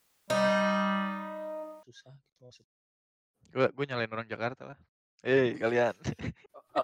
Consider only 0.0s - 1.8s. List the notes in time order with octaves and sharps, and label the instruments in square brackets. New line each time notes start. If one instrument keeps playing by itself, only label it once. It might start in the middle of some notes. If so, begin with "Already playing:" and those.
[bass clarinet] G3 [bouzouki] D#4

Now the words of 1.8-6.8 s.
susah gitu maksud. Gue gue nyalain orang Jakarta lah. Eh kalian. Oh,